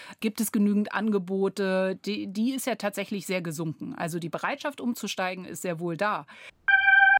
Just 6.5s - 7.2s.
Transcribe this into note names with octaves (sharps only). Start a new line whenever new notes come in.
G5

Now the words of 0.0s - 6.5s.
Gibt es genügend Angebote? Die, die ist ja tatsächlich sehr gesunken. Also die Bereitschaft umzusteigen ist sehr wohl da.